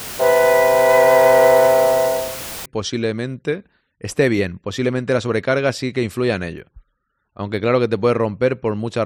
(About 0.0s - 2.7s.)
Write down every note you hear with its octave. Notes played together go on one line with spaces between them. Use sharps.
C3 B4